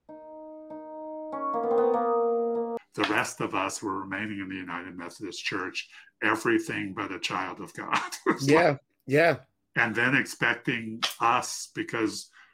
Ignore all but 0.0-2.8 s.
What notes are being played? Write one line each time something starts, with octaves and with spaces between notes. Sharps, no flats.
D#4
D#4
C#4
A#3
B3
C4
B3
A#3
A#3